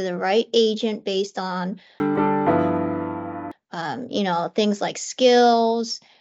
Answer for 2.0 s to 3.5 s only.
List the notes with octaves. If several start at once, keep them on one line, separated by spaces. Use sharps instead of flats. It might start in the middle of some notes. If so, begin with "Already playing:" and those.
Already playing: D3 G3 D4 A4
D3 G3 D4 A4
G2 F3 B3 E4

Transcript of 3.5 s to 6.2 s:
um, you know things like skills